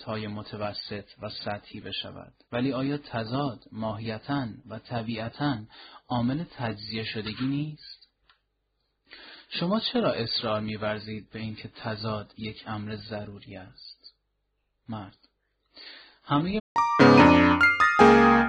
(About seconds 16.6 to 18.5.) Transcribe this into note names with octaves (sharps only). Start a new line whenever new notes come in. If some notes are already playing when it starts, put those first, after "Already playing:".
A#5 D6
G#2 C#3 B3
F2 D4 A#5 D#7
F6 C7
D#6 A6 A#6
C#2 A#3 G#4 G5 G#5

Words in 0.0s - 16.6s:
های متوسط و سطحی بشود ولی آیا تزاد ماهیتا و طبیعتا عامل تجزیه شدگی نیست؟ شما چرا اصرار میورزید به اینکه تضاد یک امر ضروری است؟ مرد همه